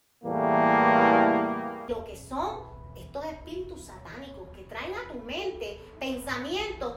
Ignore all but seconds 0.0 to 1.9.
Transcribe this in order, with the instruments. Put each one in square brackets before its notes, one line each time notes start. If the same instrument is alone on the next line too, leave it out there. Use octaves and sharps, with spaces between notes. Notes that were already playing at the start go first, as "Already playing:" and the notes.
[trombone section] E2 A2 E3 G3 A3 A#3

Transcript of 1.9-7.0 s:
lo que son estos espíritus satánicos que traen a tu mente pensamientos